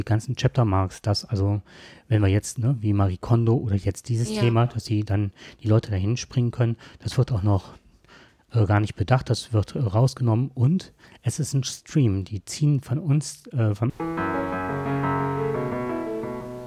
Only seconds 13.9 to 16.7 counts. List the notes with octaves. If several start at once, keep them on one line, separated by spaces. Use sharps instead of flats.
E3
F#2
C#4
F#2
C#3
C#3
F#2
C#3
A3
B2
B2
E4
A3
B2
B2